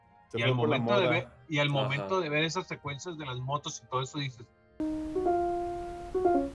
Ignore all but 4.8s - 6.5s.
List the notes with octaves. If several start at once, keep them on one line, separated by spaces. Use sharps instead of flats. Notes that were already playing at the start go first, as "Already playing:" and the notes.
Already playing: D#4
F#4
F4
F#4
F4
C#4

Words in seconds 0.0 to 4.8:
Y al, momento de ver, y al Ajá. momento de ver esas secuencias de las motos y todo eso, dices,